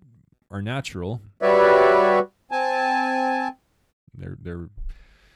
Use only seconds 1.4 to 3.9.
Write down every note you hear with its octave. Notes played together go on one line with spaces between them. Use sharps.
G3 F#4 B4 C#5 D5 E5
C4 G#5 A5